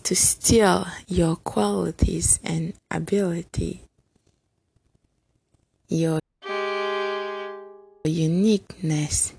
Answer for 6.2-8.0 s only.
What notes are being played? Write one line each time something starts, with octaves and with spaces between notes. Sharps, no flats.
G#3 G4